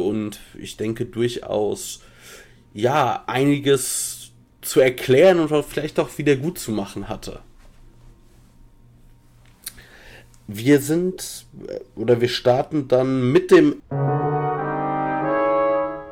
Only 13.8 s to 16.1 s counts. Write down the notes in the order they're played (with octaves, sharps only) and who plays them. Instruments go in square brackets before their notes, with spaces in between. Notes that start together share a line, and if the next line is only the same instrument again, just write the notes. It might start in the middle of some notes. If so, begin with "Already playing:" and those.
[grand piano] C#3 [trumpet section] F#4 A#4 D#5 F#5
[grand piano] D3
D3
[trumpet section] G3 C4 D#4 G4
[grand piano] D#3 [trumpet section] E4 G#4 C#5